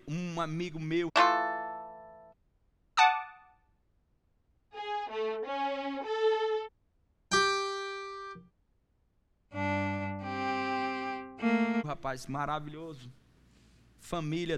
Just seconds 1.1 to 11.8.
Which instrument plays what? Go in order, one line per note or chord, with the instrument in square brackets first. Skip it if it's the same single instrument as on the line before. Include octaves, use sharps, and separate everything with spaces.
[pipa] E3 A3 F4 A4
[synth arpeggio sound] F#5 A5 D6 D#6
[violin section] G#4
A3
C#4
A4
[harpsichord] G4 G5
[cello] G2 D4
C4 G4
A3 A#3